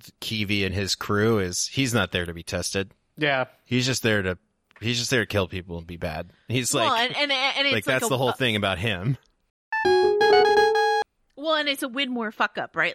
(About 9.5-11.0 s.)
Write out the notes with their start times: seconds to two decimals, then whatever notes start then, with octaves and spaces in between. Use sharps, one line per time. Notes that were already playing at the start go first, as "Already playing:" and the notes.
9.72 A5
9.85 F#4 G#5
10.03 G#4
10.21 A4 G#5
10.30 G#4 F#5
10.39 A4
10.45 G#5
10.48 G#4
10.56 A4 G#5
10.75 G#5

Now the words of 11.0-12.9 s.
Well, and it's a Widmore fuck up, right?